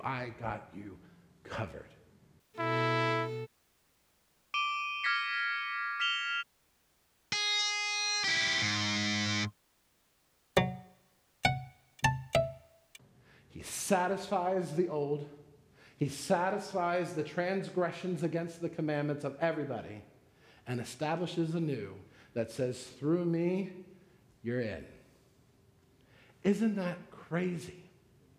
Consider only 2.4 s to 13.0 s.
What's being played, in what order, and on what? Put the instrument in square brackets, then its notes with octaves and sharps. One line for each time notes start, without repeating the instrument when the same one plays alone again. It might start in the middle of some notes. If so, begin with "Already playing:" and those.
[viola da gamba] B2 A4 [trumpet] E4
[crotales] D6 D7 D#7 G7
D6 F6 G#6 A#6 B6 C#7
F6 B6 E7 F7 G7
[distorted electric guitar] G#4
E4 G4
G#2
[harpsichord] F#3
F#5
A5
E5